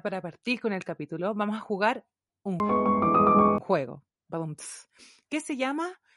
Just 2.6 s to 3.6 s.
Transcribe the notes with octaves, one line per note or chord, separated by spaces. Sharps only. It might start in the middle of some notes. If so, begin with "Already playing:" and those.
Already playing: G#3 C6
B3 C#6
G#3 C#6
E3 D6
G#3 D#6
D6
G#3 C#6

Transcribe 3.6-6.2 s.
juego, que se llama